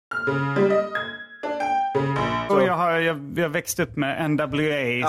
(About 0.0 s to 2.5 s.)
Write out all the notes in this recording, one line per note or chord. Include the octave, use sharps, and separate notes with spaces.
F6
C#3
G3
D#5
G#6
D4
G5
C#3
A#1